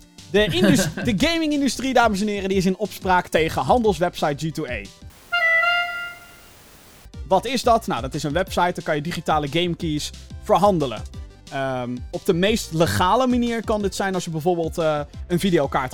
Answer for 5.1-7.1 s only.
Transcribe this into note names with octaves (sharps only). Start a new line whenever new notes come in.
F5
E5
F5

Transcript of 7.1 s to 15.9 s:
Wat is dat? Nou, dat is een website, daar kan je digitale gamekeys verhandelen. Ehm, op de meest legale manier kan dit zijn als je bijvoorbeeld eh, een videokaart